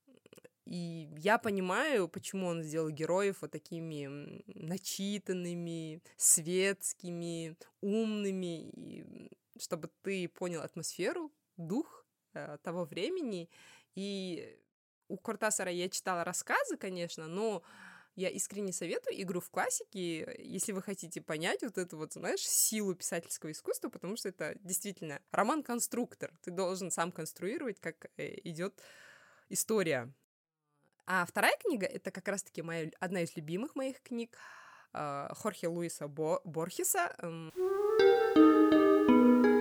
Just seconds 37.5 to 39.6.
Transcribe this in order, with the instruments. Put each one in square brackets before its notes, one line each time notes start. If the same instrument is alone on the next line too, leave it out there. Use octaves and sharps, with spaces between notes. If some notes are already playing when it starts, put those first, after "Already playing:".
[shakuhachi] F#4
G4
G#4
A4
[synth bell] G4 [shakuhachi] A#4
[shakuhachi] A4
[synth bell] D#4 [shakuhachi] A4
[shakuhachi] G#4
[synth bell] D#4 [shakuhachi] G4
[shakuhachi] G#4
[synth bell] B3
[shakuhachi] A#4
[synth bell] G#4